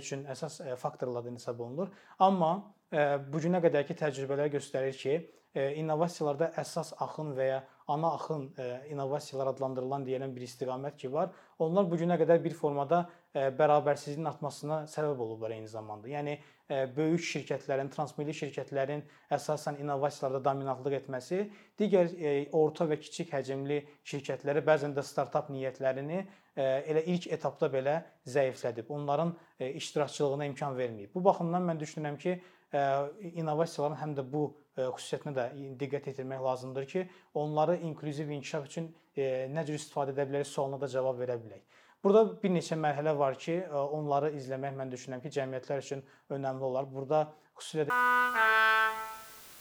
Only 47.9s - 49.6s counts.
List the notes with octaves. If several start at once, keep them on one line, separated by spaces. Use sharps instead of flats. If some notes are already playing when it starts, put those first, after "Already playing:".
Already playing: B3
A3